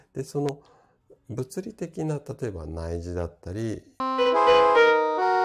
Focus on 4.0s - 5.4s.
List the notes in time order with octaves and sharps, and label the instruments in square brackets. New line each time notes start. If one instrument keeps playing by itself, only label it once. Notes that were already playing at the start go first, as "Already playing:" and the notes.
Already playing: [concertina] C4
[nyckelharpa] B4
[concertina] E4 G#4 C5
[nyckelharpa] B4
[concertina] D#4 [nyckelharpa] A#4
[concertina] F#4 A#4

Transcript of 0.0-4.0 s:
で、その物理的な、例えば内耳だったり、